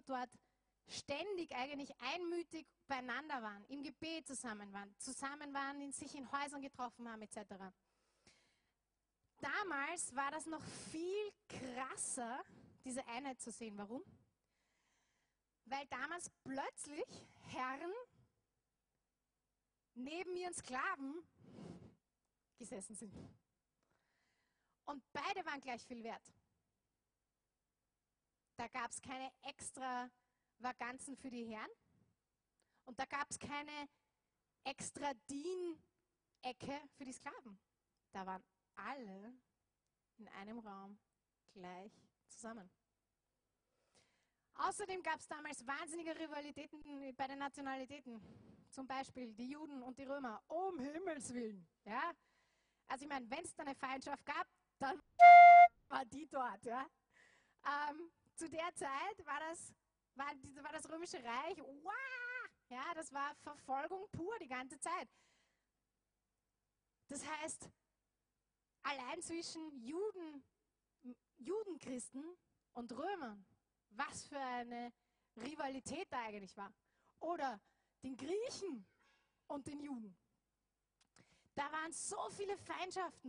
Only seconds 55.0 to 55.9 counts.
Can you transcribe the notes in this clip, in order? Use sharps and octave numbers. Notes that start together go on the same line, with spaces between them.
F5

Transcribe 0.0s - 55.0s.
dort ständig eigentlich einmütig beieinander waren, im Gebet zusammen waren, zusammen waren, in sich in Häusern getroffen haben etc. Damals war das noch viel krasser, diese Einheit zu sehen. Warum? Weil damals plötzlich Herren neben ihren Sklaven gesessen sind. Und beide waren gleich viel wert. Da gab es keine extra Vakanzen für die Herren und da gab es keine extra Dienecke für die Sklaven. Da waren alle in einem Raum gleich zusammen. Außerdem gab es damals wahnsinnige Rivalitäten bei den Nationalitäten. Zum Beispiel die Juden und die Römer. Um Himmels Willen. Ja? Also ich meine, wenn es da eine Feindschaft gab, dann